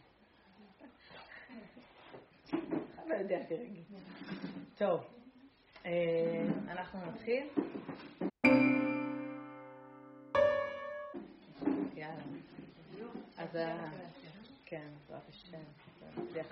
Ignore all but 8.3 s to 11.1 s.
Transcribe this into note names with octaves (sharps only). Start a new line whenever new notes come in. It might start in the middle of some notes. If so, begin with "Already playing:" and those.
C3 C4 D4 D7
C#5 D5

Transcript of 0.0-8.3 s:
לא יודע כרגע. טוב, אנחנו נתחיל?